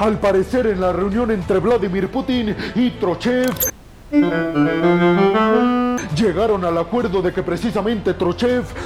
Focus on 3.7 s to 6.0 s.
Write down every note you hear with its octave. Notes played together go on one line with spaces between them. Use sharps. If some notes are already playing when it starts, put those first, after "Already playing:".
D4
F3
E3
D3
E3
F3
F3
G3
A3
B3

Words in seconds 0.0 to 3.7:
Al parecer en la reunión entre Vladimir Putin y Trochev